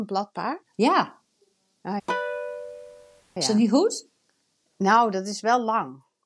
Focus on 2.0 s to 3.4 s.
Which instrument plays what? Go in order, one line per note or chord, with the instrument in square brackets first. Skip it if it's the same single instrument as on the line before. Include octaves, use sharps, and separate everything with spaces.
[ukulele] B4 D5 B5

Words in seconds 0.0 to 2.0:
bladpaar? ja, Ah,